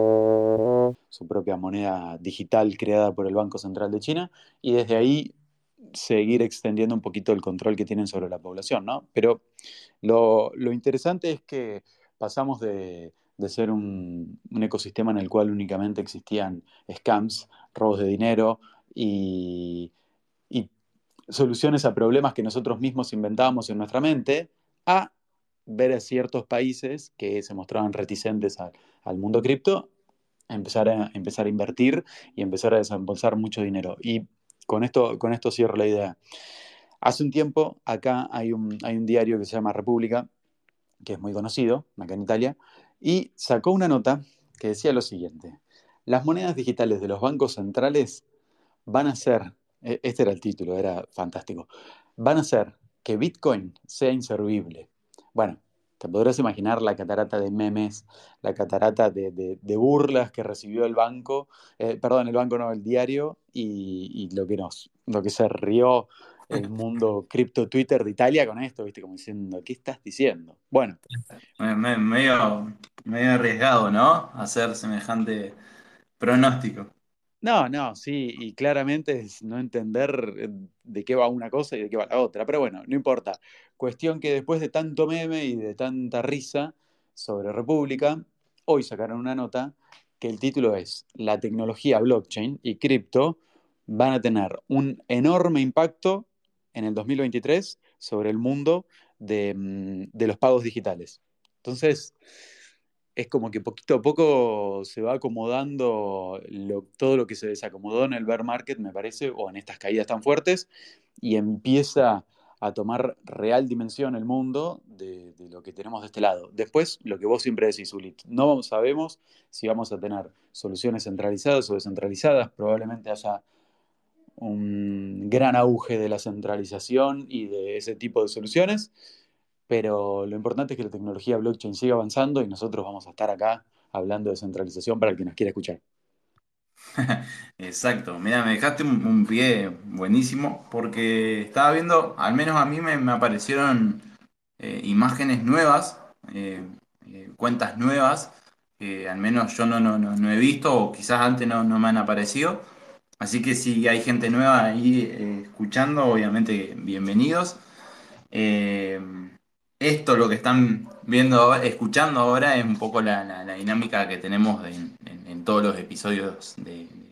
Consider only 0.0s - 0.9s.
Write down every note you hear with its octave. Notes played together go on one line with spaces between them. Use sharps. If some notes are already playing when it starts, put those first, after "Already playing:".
Already playing: A2
A2
B2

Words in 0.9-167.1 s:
su propia moneda digital creada por el Banco Central de China y desde ahí seguir extendiendo un poquito el control que tienen sobre la población, ¿no? Pero lo, lo interesante es que pasamos de, de ser un, un, ecosistema en el cual únicamente existían scams, robos de dinero y, y, soluciones a problemas que nosotros mismos inventábamos en nuestra mente, a ver a ciertos países que se mostraban reticentes al, mundo cripto, empezar a, empezar a invertir y empezar a desembolsar mucho dinero. Y con esto, con esto cierro la idea. Hace un tiempo acá hay un, hay un diario que se llama República que es muy conocido acá en Italia, y sacó una nota que decía lo siguiente, las monedas digitales de los bancos centrales van a ser, e, este era el título, era fantástico, van a ser que Bitcoin sea inservible. Bueno, te podrás imaginar la catarata de memes, la catarata de, burlas que recibió el banco, eh, perdón, el banco no, el diario, y, y lo que nos, lo que se rió el mundo cripto Twitter de Italia con esto, ¿viste? Como diciendo, ¿qué estás diciendo? Bueno, Me- me- medio, medio arriesgado, ¿no? Hacer semejante pronóstico. no, no, sí, y claramente es no entender eh, de qué va una cosa y de qué va la otra, pero bueno, no importa. Cuestión que después de tanto meme y de tanta risa sobre República, hoy sacaron una nota que el título es La tecnología blockchain y cripto van a tener un enorme impacto en el 2023 sobre el mundo de, mm, de los pagos digitales. Entonces, es como que poquito a poco se va acomodando todo lo que se desacomodó en el bear market, me parece, o en estas caídas tan fuertes, y empieza a tomar real dimensión el mundo de, de lo que tenemos de este lado. Después, lo que vos siempre decís, Ulit, no sabemos si vamos a tener soluciones centralizadas o descentralizadas, probablemente haya un gran auge de la centralización y de ese tipo de soluciones, pero lo importante es que la tecnología blockchain siga avanzando y nosotros vamos a estar acá hablando de centralización para el que nos quiera escuchar. Exacto, mira, me dejaste un, un pie buenísimo porque estaba viendo, al menos a mí me, aparecieron eh, imágenes nuevas, eh, eh, cuentas nuevas, que al menos yo no, no, no, no he visto o quizás antes no, no me han aparecido. Así que si hay gente nueva ahí eh, escuchando, obviamente bienvenidos. Eh, esto, lo que están viendo, escuchando ahora, es un poco la, dinámica que tenemos en, todos los episodios de,